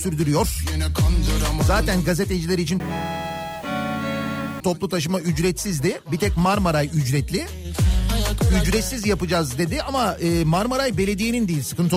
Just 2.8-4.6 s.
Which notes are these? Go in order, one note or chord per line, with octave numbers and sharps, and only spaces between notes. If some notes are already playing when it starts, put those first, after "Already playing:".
Already playing: E2 D3 F#3 B3
E5 G#5
F#2 D3 F#3 A3 C#4 D5 F#5
C#5 E5